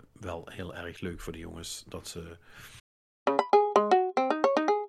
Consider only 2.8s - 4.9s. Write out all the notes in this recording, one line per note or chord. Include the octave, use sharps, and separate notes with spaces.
C#3
B5
G#4
G#3
F#4
C4
D#4
C#5
D#4
G#4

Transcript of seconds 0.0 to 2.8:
wel heel erg leuk voor de jongens dat ze